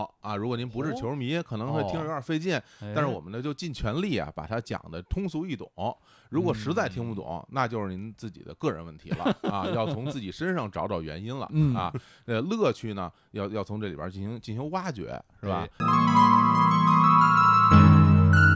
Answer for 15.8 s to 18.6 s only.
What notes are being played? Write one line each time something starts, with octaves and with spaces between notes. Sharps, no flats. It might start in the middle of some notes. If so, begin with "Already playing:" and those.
Already playing: A2 E3 G3 A#3 D#6 E6 G#6
C6
C#6
B5
C6
C6
C#6
D#6
E6
F6
E6
E6
F#2 D#3 G#3 E6
F#6
F6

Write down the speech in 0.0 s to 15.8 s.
啊。如果您不是球迷，可能会听着有点费劲，但是我们呢就尽全力啊，把它讲的通俗易懂。如果实在听不懂，那就是您自己的个人问题了 啊，要从自己身上找找原因了啊。呃，乐趣呢，要要从这里边进行进行挖掘，是吧？